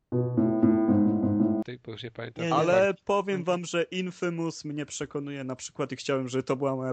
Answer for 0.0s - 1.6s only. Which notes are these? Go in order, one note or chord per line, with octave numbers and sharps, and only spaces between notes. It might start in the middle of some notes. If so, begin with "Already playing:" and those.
B2
A2
A2
G#2
A2
G#2
A2